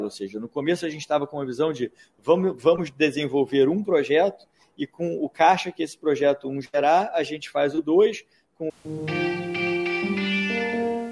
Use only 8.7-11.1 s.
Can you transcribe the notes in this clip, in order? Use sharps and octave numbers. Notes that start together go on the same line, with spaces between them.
D#3
D#3
F3 G4
F3
F3 G4
G4
G3
D4
A#3
A#3